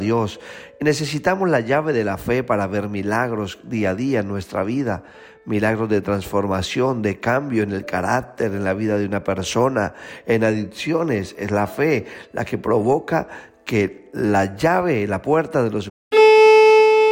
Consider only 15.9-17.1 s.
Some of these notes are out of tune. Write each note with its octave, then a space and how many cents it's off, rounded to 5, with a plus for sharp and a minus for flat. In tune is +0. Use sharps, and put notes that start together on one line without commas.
A4 -20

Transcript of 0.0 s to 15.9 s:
Dios. necesitamos la llave de la fe para ver milagros día a día en nuestra vida, milagros de transformación, de cambio en el carácter, en la vida de una persona, en adicciones. Es la fe la que provoca que la llave, la puerta de los